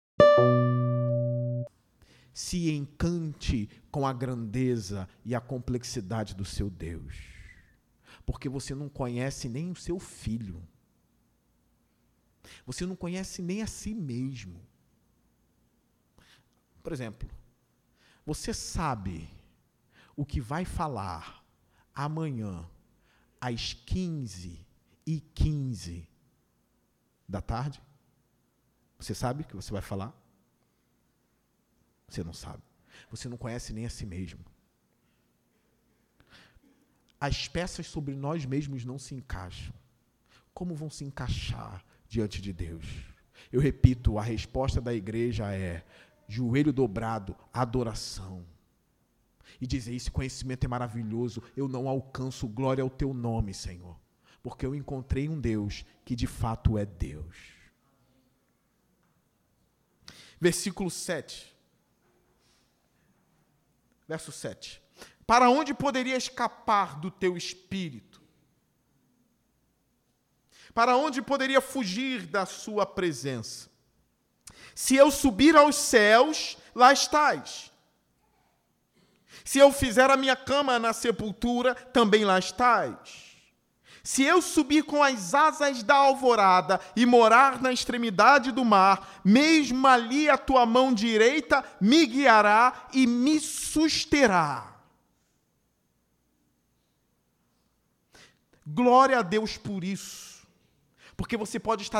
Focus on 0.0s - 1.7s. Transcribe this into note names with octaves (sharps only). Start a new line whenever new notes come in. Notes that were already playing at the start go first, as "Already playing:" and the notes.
D5
B2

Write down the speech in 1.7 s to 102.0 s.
Se encante com a grandeza e a complexidade do seu Deus, porque você não conhece nem o seu filho. Você não conhece nem a si mesmo. Por exemplo, você sabe o que vai falar amanhã, às 15 e 15 da tarde? Você sabe o que você vai falar? Você não sabe. Você não conhece nem a si mesmo. as peças sobre nós mesmos não se encaixam, como vão se encaixar diante de Deus? Eu repito, a resposta da igreja é joelho dobrado, adoração. E dizer: Esse conhecimento é maravilhoso, eu não alcanço glória ao teu nome, Senhor, porque eu encontrei um Deus que de fato é Deus. Versículo 7. Verso 7. Para onde poderia escapar do teu espírito? Para onde poderia fugir da sua presença? Se eu subir aos céus, lá estás. Se eu fizer a minha cama na sepultura, também lá estás. Se eu subir com as asas da alvorada e morar na extremidade do mar, mesmo ali a tua mão direita me guiará e me susterá. Glória a Deus por isso. Porque você pode estar